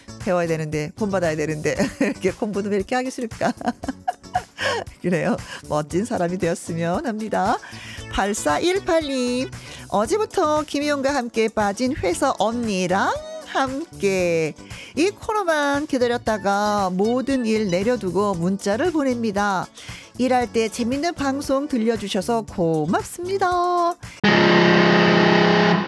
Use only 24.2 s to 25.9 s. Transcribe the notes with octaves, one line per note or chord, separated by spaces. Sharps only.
F3 G#3